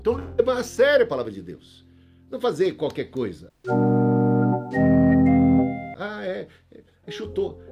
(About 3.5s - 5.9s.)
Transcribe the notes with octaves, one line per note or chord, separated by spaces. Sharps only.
B2 G3 B3 D4 A#4
F2 C3 E3 G#3 C4 D#5
F5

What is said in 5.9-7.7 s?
Ah, é, é, chutou.